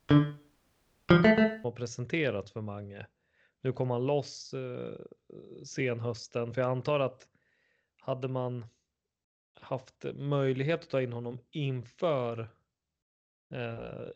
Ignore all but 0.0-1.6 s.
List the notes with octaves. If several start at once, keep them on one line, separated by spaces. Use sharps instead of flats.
D3
F3
A3
A3